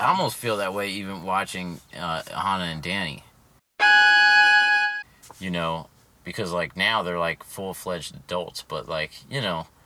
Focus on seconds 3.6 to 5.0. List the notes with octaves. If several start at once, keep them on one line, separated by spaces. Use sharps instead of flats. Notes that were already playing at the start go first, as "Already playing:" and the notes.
G#5 F#6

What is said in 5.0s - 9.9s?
You know, because like now they're like full fledged adults, but like you know,